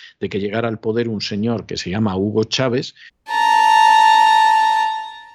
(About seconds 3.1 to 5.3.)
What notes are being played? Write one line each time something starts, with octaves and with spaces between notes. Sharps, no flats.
A5 A#5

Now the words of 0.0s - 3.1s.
de que llegara al poder un señor que se llama Hugo Chávez